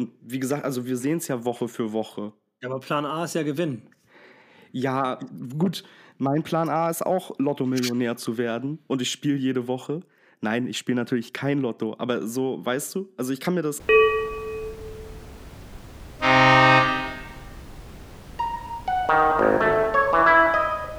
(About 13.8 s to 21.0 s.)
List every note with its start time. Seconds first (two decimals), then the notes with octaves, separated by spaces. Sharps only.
13.89 A4
16.22 C3 C4 D#4
18.39 A#5
18.88 F#5
19.09 D#3
19.39 G#1
19.61 A3
19.94 C#5
20.13 E3
20.26 E4
20.54 D#5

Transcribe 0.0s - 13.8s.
Und wie gesagt, also wir sehen es ja Woche für Woche. Ja, aber Plan A ist ja Gewinn. Ja, gut, mein Plan A ist auch Lotto-Millionär zu werden und ich spiele jede Woche. Nein, ich spiele natürlich kein Lotto, aber so, weißt du, also ich kann mir das